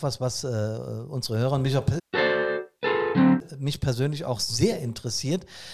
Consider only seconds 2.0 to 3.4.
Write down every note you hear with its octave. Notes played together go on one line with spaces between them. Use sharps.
F#4 A4 A#4 C5 D5
F4 G#4 A4 B4
D3 F#3 C4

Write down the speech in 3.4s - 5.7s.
mich persönlich auch sehr interessiert.